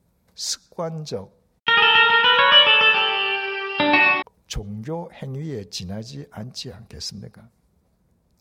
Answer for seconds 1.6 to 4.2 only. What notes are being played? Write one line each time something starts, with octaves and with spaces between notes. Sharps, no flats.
A#4
G#4
A4
A#4
A#4
B4
C#5
D5
A4
A4
G4
D4
F#4